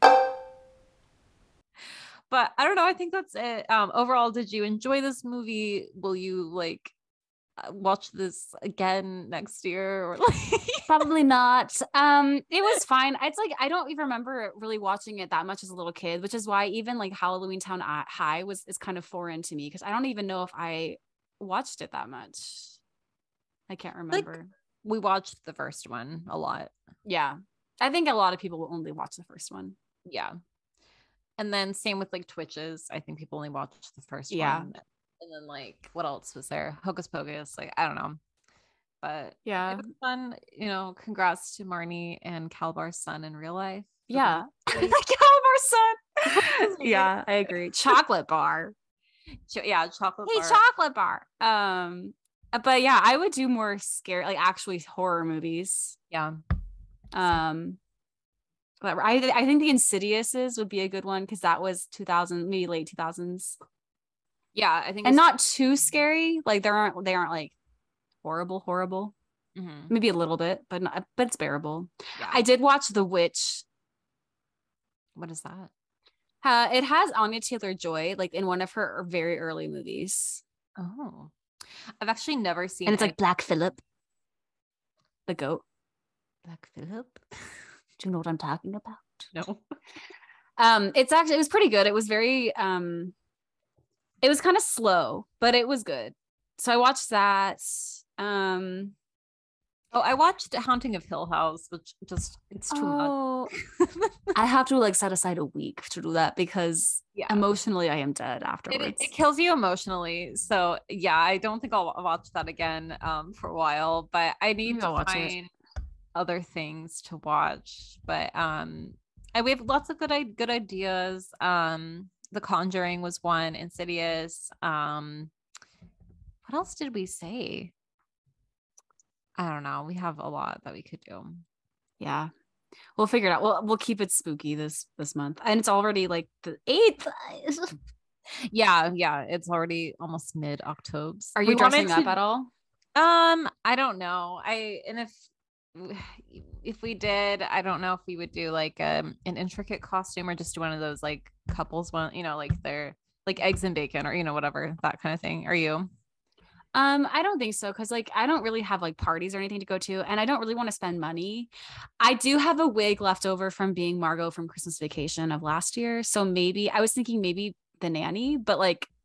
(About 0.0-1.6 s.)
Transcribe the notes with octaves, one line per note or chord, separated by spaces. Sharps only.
C5 G5 A5